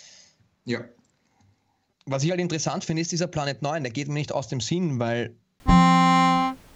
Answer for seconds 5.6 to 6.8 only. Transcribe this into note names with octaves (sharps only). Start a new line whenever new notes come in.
F3 C4 E4